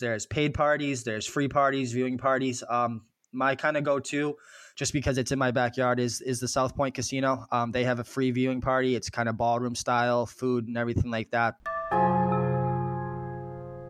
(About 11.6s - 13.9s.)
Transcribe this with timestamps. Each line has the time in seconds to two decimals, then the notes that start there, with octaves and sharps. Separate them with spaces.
11.66 E5 D6 A6
11.91 F#2 C3 F3 F#3 G#4 G#5
12.29 F#2 C3